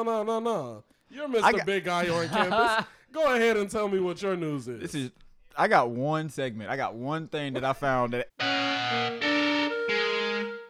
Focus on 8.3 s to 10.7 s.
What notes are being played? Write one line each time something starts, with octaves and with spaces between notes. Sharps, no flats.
C#4 D#5 F#5
A#3
D4 A4 A#4
A#4
G#3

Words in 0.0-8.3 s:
no, no, no. You're Mr. got- Big Guy on campus. Go ahead and tell me what your news is. This is. I got one segment. I got one thing that I found that